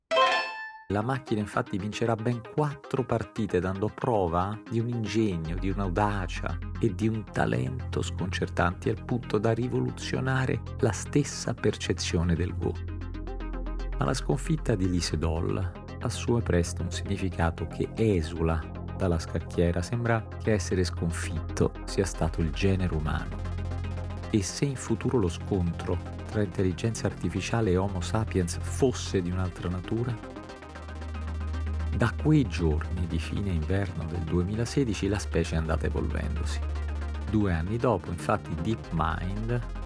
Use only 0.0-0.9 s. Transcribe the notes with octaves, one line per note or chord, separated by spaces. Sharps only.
E5
C5
F#4
F4
A5